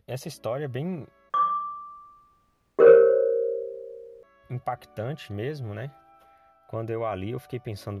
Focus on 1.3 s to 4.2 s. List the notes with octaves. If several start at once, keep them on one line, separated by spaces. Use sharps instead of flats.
D6
G4 A#4 C5 C#5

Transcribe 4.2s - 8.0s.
impactante mesmo, né? Quando eu ali, eu fiquei pensando,